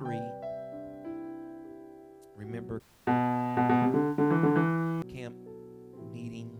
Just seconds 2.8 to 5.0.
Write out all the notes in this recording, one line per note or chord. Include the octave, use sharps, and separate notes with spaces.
B2
B2
B2
C3
D3
D3
E3
D3
E3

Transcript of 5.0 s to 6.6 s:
camp meeting